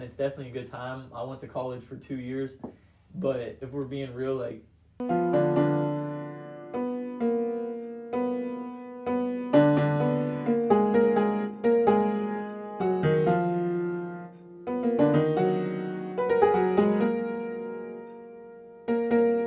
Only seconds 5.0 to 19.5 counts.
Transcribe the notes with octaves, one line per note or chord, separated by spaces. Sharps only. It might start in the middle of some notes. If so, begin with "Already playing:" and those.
Already playing: B3
F3 F4
D3 D4
D3 D4
B3
A#3
B3
B3
D3 D4
D3 D4
B3
A#3
G#3 G#4
A#3 A#4
G#3 G#4
A#3 A#4
G#3 G#4
F#3 F#4
D#3 D#4
F3 F4
B3
A#3
D3 D4
D#3 D#4
F#3 F#4
B4
A#4
G#4
F#3 F#4
G#3 G#4
A#3 A#4
A#3 A#4
A#3 A#4